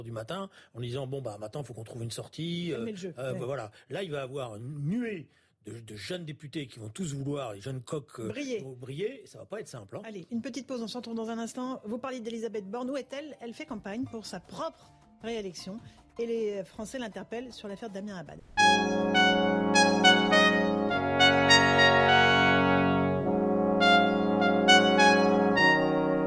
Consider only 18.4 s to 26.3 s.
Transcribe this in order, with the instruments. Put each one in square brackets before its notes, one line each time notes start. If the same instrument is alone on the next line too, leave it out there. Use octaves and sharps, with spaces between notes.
[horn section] G#2 F#3 C#4 G#5
F#5
G#5
F#5
D#5
F#2 C#3 F#3 A#3 C#4 F5
F#5
A#5
A#5
F#5
G#2 F#3 C#4
F5
F5
F#5
G#5
D#3 F#3 C#4 A#5